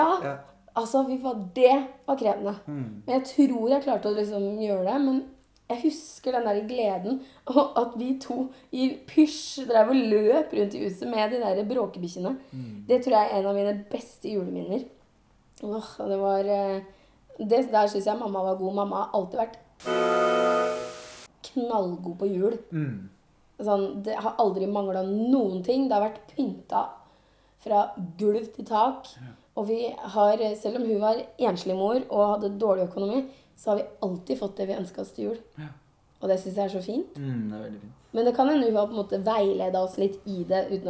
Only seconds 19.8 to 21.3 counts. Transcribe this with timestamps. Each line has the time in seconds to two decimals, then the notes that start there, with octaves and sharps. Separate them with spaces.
19.85 B2 F3 B3 F#4 A4 D#5